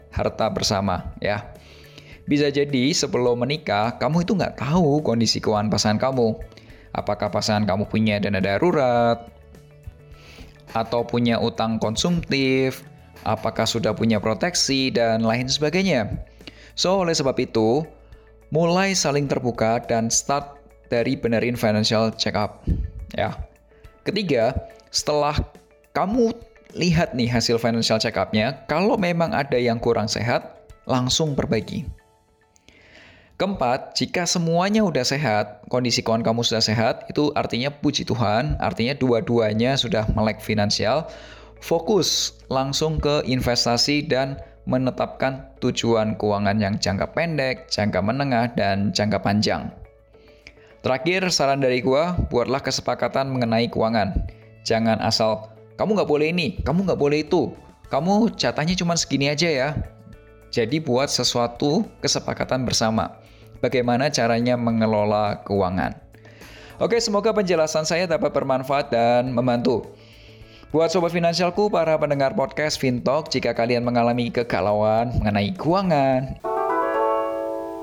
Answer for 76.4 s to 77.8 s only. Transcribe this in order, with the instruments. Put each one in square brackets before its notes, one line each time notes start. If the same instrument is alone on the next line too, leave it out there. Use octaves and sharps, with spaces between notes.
[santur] A3 F#4
G4
E4 B4
C#5
A3 C#5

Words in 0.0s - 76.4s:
harta bersama, ya. Bisa jadi sebelum menikah, kamu itu nggak tahu kondisi keuangan pasangan kamu. Apakah pasangan kamu punya dana darurat, atau punya utang konsumtif, apakah sudah punya proteksi, dan lain sebagainya. So, oleh sebab itu, mulai saling terbuka dan start dari benerin financial check up. Ya. Ketiga, setelah kamu lihat nih hasil financial check up-nya, kalau memang ada yang kurang sehat, langsung perbaiki. Keempat, jika semuanya udah sehat, kondisi keuangan kamu sudah sehat, itu artinya puji Tuhan, artinya dua-duanya sudah melek finansial, fokus langsung ke investasi dan menetapkan tujuan keuangan yang jangka pendek, jangka menengah, dan jangka panjang. Terakhir, saran dari gua, buatlah kesepakatan mengenai keuangan. Jangan asal, kamu nggak boleh ini, kamu nggak boleh itu. Kamu jatahnya cuma segini aja ya. Jadi buat sesuatu kesepakatan bersama. Bagaimana caranya mengelola keuangan. Oke, semoga penjelasan saya dapat bermanfaat dan membantu. Buat sobat finansialku, para pendengar podcast Fintalk, jika kalian mengalami kegalauan mengenai keuangan,